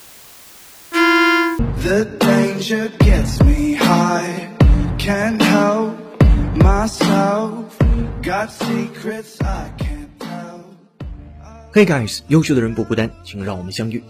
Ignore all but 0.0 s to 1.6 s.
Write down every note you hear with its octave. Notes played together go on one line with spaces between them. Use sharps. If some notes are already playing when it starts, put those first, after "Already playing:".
E4 F4